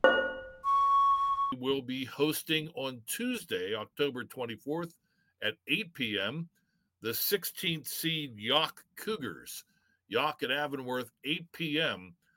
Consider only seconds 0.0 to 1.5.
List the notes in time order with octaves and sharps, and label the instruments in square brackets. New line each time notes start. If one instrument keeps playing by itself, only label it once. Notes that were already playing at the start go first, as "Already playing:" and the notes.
[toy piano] C5
[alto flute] C#6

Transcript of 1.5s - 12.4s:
will be hosting on Tuesday, October 24th at 8 p.m. the 16th seed Yough Cougars. Yough at Avonworth, 8 p.m.